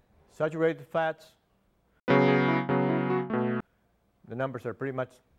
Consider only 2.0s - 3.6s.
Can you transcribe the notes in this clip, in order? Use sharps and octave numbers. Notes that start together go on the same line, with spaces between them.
C#3 F#3 B3 B4
G#4
E4
C#3 F#3 B3
E4
F#4
B2 A3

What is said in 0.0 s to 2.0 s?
saturated fats,